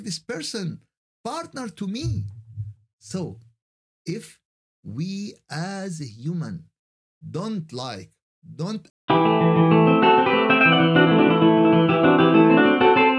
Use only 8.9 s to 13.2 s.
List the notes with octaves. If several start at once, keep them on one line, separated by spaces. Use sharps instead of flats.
E3 E4 G4
A3
E3
E3
A3
C4
C4 F#4 A4
C4
G4 B4
A3
C4 E5 G5
E5 G5
E3
D5 F#5
E3
C4 D4 F#4
E4
A3
D4 F#4
E3 E4
A3 E4
E3
E4
E3
E3 E4 G4
C4 D4 F#4
E3 E4 G4
A3 E4
C4
D4 F#4
C4
C4 F#4 A4
C4 A4 C5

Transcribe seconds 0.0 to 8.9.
this person partner to me? So, if we as a human don't like, don't